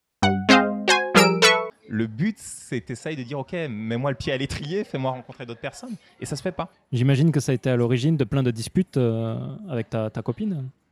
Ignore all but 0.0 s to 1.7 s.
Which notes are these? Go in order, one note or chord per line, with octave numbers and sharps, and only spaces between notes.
G2 F#5
G#3 C4 C5 D#5 F5
F#4 C5 G#5
F3 G3 G#4 A#4 E6 D7
A4 B4 E5 C#6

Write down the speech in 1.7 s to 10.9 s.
Le but, c'est t'essayes de dire, ok, mets-moi le pied à l'étrier, fais-moi rencontrer d'autres personnes. Et ça se fait pas. J'imagine que ça a été à l'origine de plein de disputes euh, avec ta, ta copine.